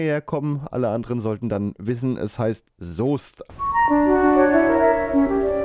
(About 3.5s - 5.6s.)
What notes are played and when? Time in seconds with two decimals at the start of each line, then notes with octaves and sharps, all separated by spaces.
3.59 C#6
3.74 A#5
3.89 D4
4.05 F#4
4.20 D4
4.35 C#5
4.50 E4
4.66 A#4
4.81 E5
4.96 C#5
5.11 C#4
5.27 G4
5.43 D5